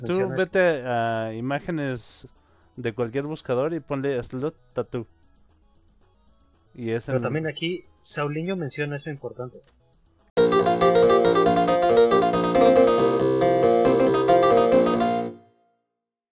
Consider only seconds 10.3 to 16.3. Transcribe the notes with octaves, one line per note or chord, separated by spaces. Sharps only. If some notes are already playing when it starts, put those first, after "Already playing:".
A#1 A#4
G4
A#1
F4
F3 G4
A#4
A#2
G4
A#1 A#4
G4
A#1 F4
F4
F3 D#4
F4
A#2
A#4
A#1 G4
F4
A#1 D#4
D#4
F3 C4
A#3
C4
A#2 C4
D#4
C2
C2
F3
A#2
C2 C4
C4
C2
D#4
F3 F4
G4
A#2
D#4
A#1 C4
D#4
A#1
F4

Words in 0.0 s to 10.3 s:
Tú vete a imágenes de cualquier buscador y ponle slot tattoo. Y es Pero en- también aquí Saulinho menciona eso importante.